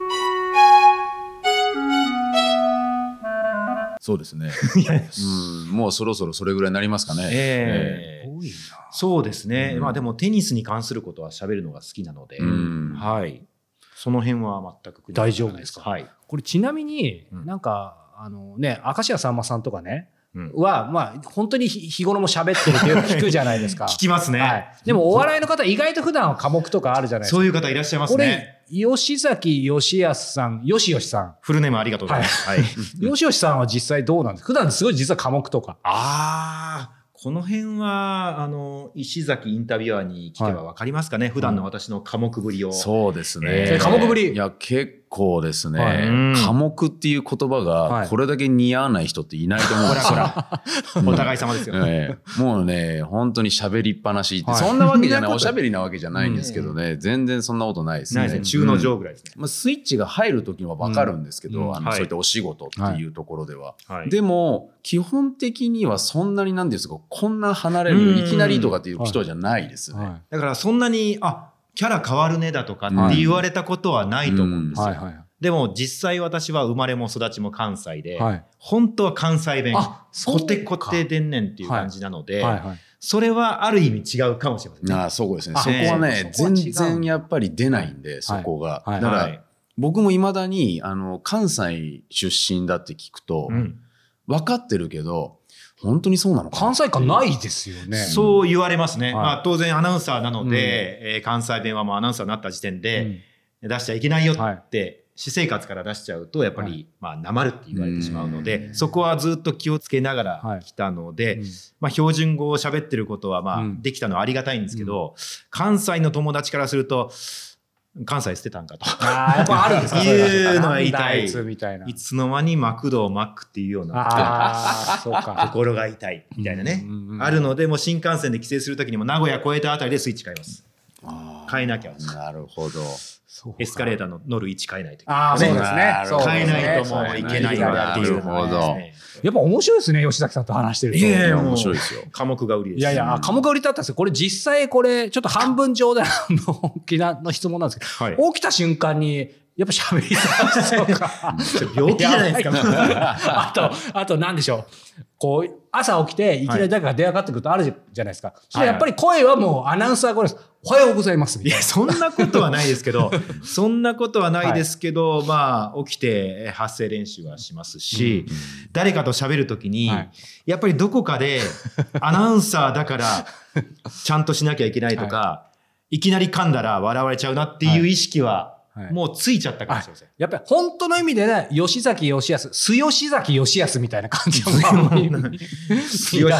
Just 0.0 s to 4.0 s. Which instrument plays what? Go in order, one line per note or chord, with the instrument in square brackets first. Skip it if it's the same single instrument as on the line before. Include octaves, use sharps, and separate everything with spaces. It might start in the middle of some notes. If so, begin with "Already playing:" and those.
Already playing: [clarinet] F#4
[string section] B5
G#5
[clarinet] G#4 [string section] F#5
[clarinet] C#4
[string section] F#5
[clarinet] B3
[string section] E5
[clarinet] A3
A3
G#3
B3
A3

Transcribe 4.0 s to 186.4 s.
そうですね。うん、もうそろそろそれぐらいになりますかね。ええ多いな。そうですね。うんまあでもテニスに関することは喋るのが好きなので、うんはい。その辺は全く大丈夫ですか？はい。これちなみに、うんなんか、あのね、明石家さんまさんとかね、うんは、まあ、本当に日日頃も喋ってるってよく 聞くじゃないですか。聞きますね。はい。でも、お笑いの方、意外と普段は科目とかあるじゃないですか。そういう方いらっしゃいますこね。れ、吉崎義康さん、吉吉さん。フルネームありがとうございます。はい。吉吉さんは実際どうなんです？か普段すごい実は科目とか。ああ、この辺は、あの、石崎インタビュアーに聞けばわかりますかね、普段の私の科目ぶりを。そうですね。えー科目ぶりいや、結構ですね。はいうん科目っていう言葉はいが、これだけ似合わない人っていないと思うんですよ。お互い様ですよ。ええもうね、本当に喋りっぱなしって、はいそんなわけじゃない、おしゃべりなわけじゃないんですけどね、全然そんなことないですね。すね。中の上ぐらいですね。まあ、スイッチが入るときはわかるんですけど、あの、うんはいそういったお仕事っていうところでは。はいでも、基本的にはそんなになんですか、こんな離れうんる、いきなりとかっていう人じゃないですね。はだからそんなに、あ、キャラ変わるねだとかって言われたことはないと思うんですよ。はいはいでも実際私は生まれも育ちも関西で、はい本当は関西弁、あそうかコテコテでんねんっていう感じなので、はいはい。それはある意味違うかもしれませんね。ああ、そうですね。あそこはね、全然やっぱり出ないんで、そこが。はいだから、はい僕も未だに、あの、関西出身だって聞くと、うん分かってるけど、本当にそうなの関西感ないですよね。そう言われますね。はい。まあ当然アナウンサーなので、うん。えー関西弁はもうアナウンサーになった時点で、出しちゃいけないよって、私生活から出しちゃうと、やっぱり、はい。まあ、なまるって言われてしまうのうで、そこはずっと気をつけながら来たので、うん。まあ、標準語を喋ってることは、まあ、うん。できたのはありがたいんですけど、関西の友達からすると、関西捨てたんかと。ああ、やっぱあるんですか？いうのは言いたいつみたいな。いつの間にマクドをマックっていうようなああ、そうか。心が痛いみたいなね。あるので、もう新幹線で帰省するときにも名古屋越えたあたりでスイッチ変えます。変えなきゃなるほど。エスカレーターの乗る位置変えないといけああ、そうですねな。るほどそうですね変えないともういけないっていうのがありますね。やっぱ面白いですね、吉崎さんと話してると。いやいや、面白いですよ。科目が売りです。いやいや、あ科目売りだったんですよ。これ実際これ、ちょっと半分冗談の本気なの質問なんですけど、はい。起きた瞬間に、やっぱ喋り出すとか。病気じゃないですか。あと、あと何でしょう。こう、朝起きて、いきなり誰かが電話かかってくるとあるじゃないですか。それやっぱり声はもうアナウンサー声です。おはようございます。いや、そんなことはないですけど、そんなことはないですけど、まあ、起きて発声練習はしますし、誰かと喋るときに、はいやっぱりどこかで、アナウンサーだから、ちゃんとしなきゃいけないとか、い、きなり噛んだら笑われちゃうなっていう意識は、はいもうついちゃったかもしれません。やっぱり本当の意味でね、吉崎義康、素吉崎義康みたいな感じのあんまり吉